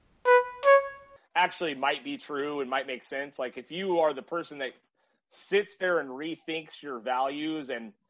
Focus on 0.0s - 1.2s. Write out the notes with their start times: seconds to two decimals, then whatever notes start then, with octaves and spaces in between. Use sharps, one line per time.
0.26 B4
0.65 C#5